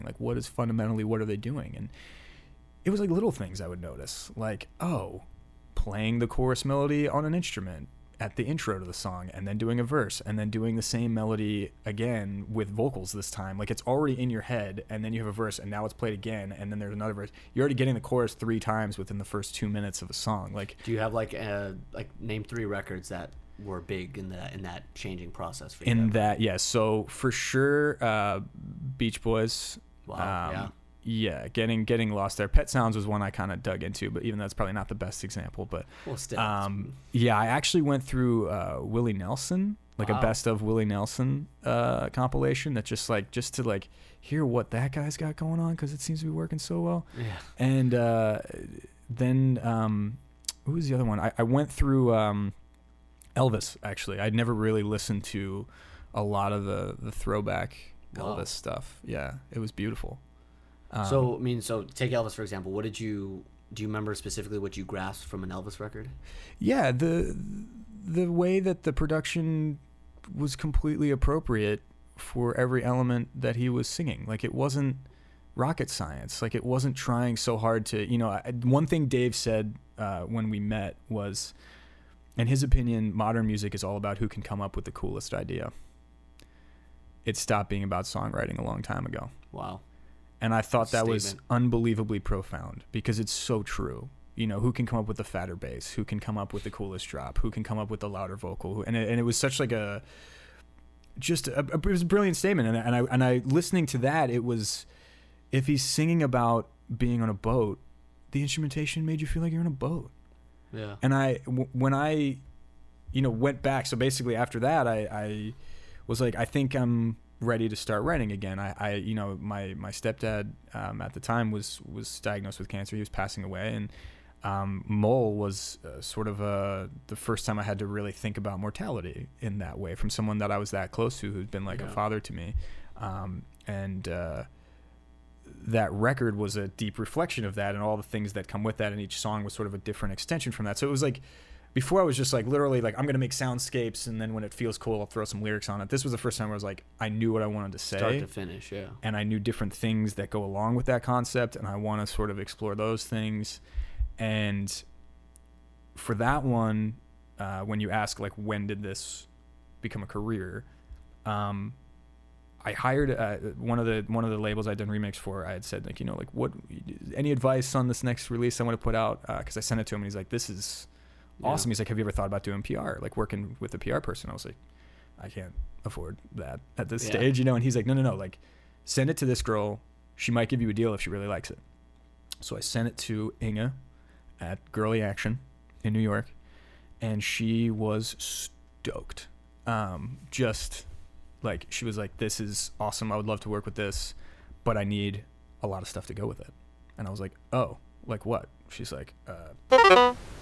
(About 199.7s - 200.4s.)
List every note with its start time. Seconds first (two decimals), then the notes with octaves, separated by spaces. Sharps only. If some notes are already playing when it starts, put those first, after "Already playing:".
199.72 C4
199.78 A#4
199.84 G4
199.90 F#3
199.96 B3